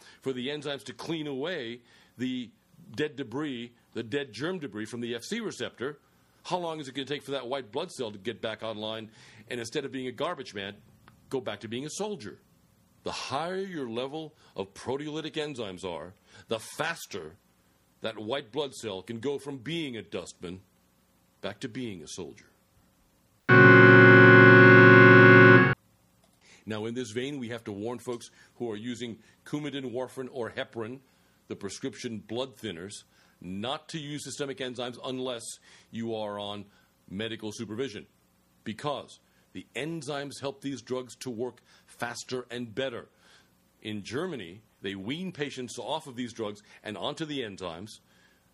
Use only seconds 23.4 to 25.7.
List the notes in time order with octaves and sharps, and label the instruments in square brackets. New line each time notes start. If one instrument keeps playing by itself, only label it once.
[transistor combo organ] A#2 C#3 F#3 C4 F#4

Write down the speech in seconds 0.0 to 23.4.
for the enzymes to clean away the dead debris, the dead germ debris from the FC receptor, how long is it going to take for that white blood cell to get back online and instead of being a garbage man, go back to being a soldier? The higher your level of proteolytic enzymes are, the faster that white blood cell can go from being a dustman back to being a soldier.